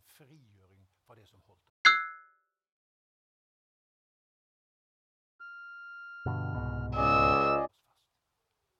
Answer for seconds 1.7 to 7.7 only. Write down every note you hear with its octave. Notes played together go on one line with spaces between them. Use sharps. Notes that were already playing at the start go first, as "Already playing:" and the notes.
E6 F#6 G#6 C7
F6
G2 B2 D3
C2 G#2 B2
C#2 G#4 D5 D#5 E6